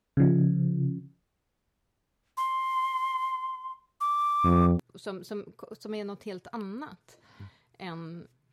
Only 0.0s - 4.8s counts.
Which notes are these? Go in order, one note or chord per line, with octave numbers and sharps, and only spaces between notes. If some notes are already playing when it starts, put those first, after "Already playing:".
C#3 F3
C6
D6
F2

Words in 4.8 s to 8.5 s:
som, som, som är något helt annat mm. än